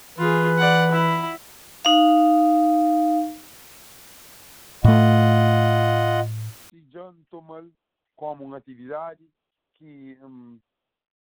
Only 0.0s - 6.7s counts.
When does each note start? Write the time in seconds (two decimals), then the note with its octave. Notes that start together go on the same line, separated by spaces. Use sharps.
0.19 E3 F4 G#4 B4
0.58 D5 F#5
0.91 E4 B5
1.85 D#4 F5
4.84 A2 A3 F4 D#5 F#5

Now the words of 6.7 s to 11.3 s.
de tomar como uma atividade que